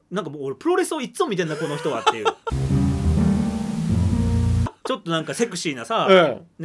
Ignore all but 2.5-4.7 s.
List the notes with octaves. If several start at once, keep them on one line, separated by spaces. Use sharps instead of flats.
C2
E1 C#3 G3
D#2
E3 G3 A3 A#3
F2 A2
A#1 F2 A#3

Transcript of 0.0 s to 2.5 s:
なんかもう俺プロレスをいっつも見てんだこの人はっていう